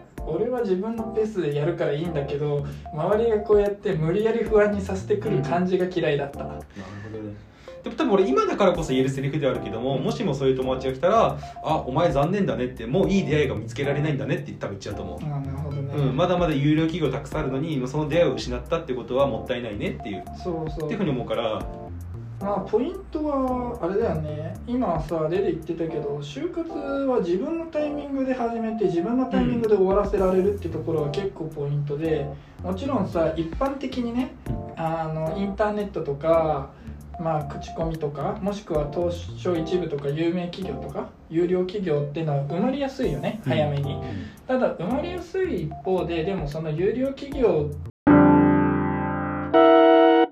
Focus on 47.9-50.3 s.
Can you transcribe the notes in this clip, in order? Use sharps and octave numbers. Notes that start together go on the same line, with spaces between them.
F2 D3 G3 D4
E4 A#4 E5 F#5